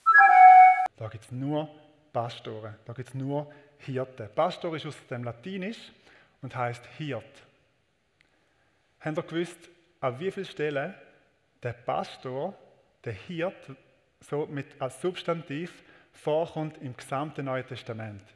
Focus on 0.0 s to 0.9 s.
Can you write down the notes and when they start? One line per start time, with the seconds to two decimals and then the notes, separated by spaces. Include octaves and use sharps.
0.07 E6
0.14 G#6
0.21 G5
0.29 F#5